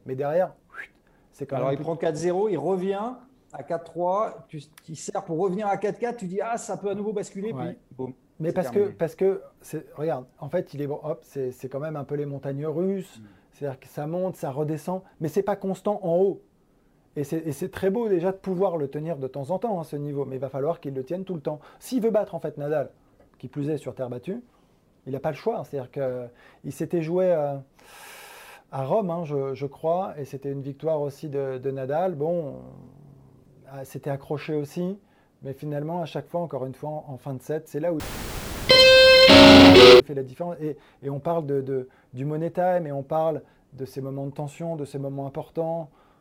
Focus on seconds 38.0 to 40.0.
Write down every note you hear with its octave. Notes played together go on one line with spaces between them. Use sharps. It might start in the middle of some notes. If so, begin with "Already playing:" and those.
C5
F#2 F#3 C#4 C#5 D#5
F#4 G4 B4